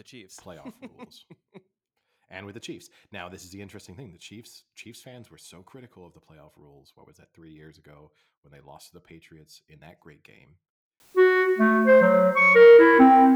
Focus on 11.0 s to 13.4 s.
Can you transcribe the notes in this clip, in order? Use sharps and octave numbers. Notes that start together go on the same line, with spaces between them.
F#4
A3
C5
F#3
C#6
A#4
E4
C4